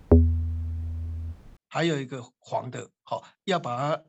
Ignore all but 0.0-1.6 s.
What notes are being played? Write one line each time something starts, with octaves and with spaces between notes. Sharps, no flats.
E2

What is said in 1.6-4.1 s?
还有一个黄的，好，要把它